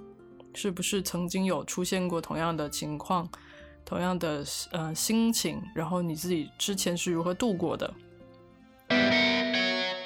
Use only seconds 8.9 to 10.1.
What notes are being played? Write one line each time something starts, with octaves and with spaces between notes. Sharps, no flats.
G#2 G3 B3 B4 E5
A#4 F#5
C#5 F#5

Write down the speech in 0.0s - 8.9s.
是不是曾经有出现过同样的情况，同样的呃心情，然后你自己之前是如何度过的？